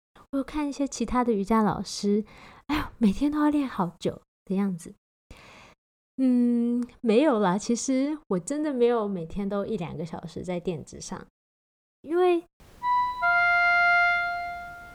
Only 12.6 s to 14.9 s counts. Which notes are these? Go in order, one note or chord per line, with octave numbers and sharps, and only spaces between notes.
B5
F5